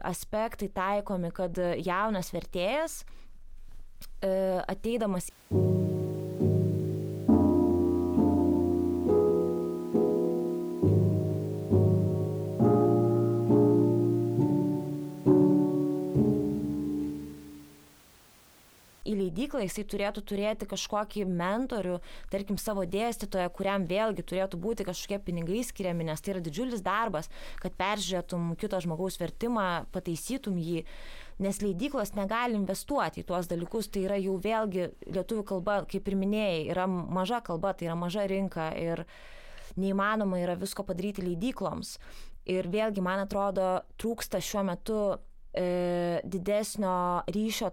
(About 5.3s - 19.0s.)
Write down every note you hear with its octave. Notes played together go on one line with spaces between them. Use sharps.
G#2 D#3 F#3
G#2 D#3 F#3
F2 F3 G#3 D4
F2 F3 G#3 D4
F3 B3 D#4 G#4
F3 B3 D#4 G#4
G#2 D#3 F#3
G#2 D#3 F#3
A#2 F3 G#3 D4 G#4
A#2 F3 G#3 D4 G#4
D3 F#3 D4 F#4
D3 F#3 D4 F#4
D2 D3 G#3